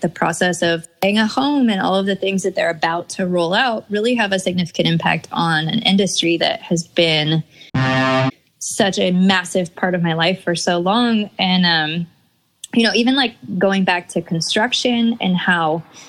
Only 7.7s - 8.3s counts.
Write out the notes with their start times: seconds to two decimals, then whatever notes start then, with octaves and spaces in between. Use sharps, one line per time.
7.75 C3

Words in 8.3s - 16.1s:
such a massive part of my life for so long and um you know even like going back to construction and how